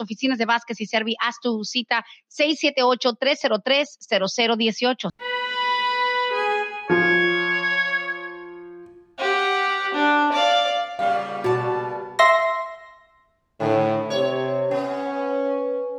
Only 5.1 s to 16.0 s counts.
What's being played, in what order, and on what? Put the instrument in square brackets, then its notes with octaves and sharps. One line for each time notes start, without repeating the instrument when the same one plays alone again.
[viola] B4 B5
G#4 G#5
[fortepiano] F3 [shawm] C#5
[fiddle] G4 F#5
D4
D5 F5
[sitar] A#2 C#3 G3 [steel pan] F5
[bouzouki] B2 A5 [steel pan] F#4
[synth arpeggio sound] E5 C6 A#6
[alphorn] A2 [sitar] D3
[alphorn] C3 [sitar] C#5
[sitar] B3 [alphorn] C#4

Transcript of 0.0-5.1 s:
oficinas de Vázquez y Servi, haz tu cita 678-303-0018,